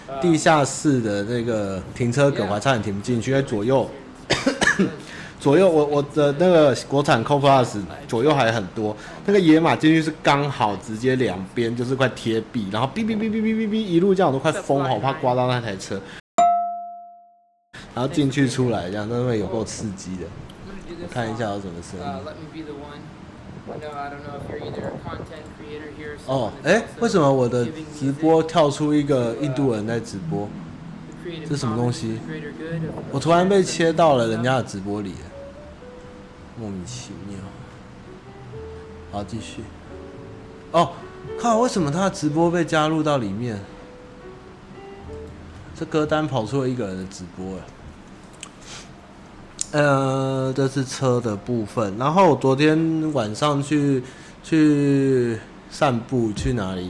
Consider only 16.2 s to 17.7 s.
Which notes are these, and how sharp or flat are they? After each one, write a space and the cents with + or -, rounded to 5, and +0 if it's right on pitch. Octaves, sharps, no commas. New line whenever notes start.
F5 +0 E6 -10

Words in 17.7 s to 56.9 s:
然后进去出来这样，真的有够刺激的。我看一下有什么声音。哦，哎，为什么我的直播跳出一个印度人在直播？这什么东西？我突然被切到了人家的直播里，莫名其妙。好，继续。哦，靠！为什么他的直播被加入到里面？这歌单跑出了一个人的直播。呃，这是车的部分。然后我昨天晚上去去散步，去哪里？